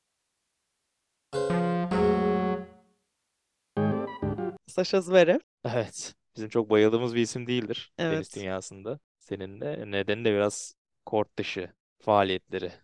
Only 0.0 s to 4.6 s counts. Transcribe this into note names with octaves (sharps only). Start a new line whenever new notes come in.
C#3 B4 C5
F3
A1 E2 G#2 F#3
G#2 D#3 G#3 G#4 C#5 G5
A3 C4 G4 D5
B5
D2 G#2 D4 G4
F#3 F4 G4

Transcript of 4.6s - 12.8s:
Sasha Zverev. Evet, bizim çok bayıldığımız bir isim değildir tenis Evet. dünyasında. Seninle nedeni de biraz kort dışı faaliyetleri.